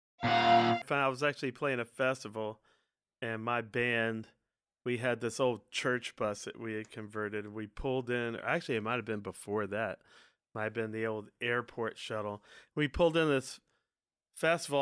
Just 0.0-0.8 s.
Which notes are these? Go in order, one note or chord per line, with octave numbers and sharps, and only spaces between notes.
A#2 F5 F#5